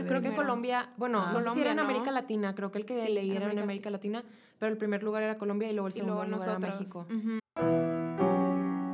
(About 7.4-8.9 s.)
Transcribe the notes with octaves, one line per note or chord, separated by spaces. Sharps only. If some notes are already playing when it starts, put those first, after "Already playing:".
E3 B3 E4
F#3 C#4 G4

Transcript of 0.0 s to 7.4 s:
Creo que Colombia, bueno, ah, no era en América Latina, creo que el que leí era en América Latina, pero el primer lugar era Colombia y luego el segundo lugar era México.